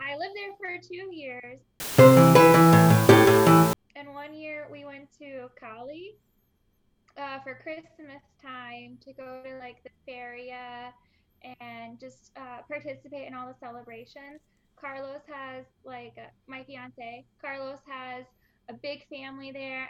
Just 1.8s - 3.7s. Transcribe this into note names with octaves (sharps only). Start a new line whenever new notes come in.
C3 C5
E3
E3 B4
E3
A2
A2
A2 G4
A2
E3